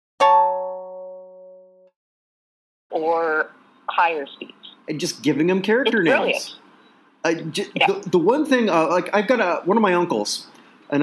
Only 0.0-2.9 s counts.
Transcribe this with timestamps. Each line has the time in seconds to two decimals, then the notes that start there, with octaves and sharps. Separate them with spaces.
0.20 F#3 C#5 A5